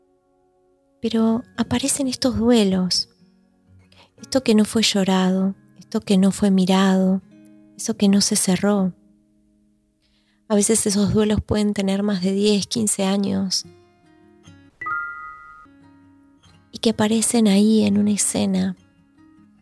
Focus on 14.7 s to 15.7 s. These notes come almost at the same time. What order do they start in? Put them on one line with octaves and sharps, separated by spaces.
B6 D#6 F6